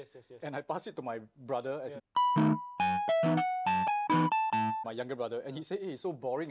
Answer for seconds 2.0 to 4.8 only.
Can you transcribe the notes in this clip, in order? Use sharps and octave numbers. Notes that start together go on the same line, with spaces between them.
B5
D#3 A3 D#4
F#2 G#5
E5
E3 B3 D#4
F#5
F#2 A5
G#5
E3 B3 D#4 B5
A5
A2 A5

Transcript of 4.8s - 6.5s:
my younger brother, and he said, "Hey, it's so boring.